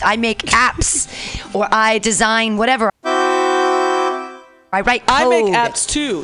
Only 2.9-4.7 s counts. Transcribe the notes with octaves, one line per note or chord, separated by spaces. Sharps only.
C4 E4 F#4 E5 D6 G6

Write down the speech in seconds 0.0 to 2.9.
I make apps or I design whatever.